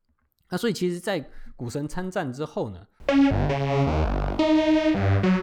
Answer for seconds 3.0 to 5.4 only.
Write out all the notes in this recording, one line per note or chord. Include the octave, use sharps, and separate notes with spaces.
C#4
G1
C#3
D#2
G1
D#4
G2
F#3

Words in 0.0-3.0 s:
那所以，其实，在股神参战之后呢，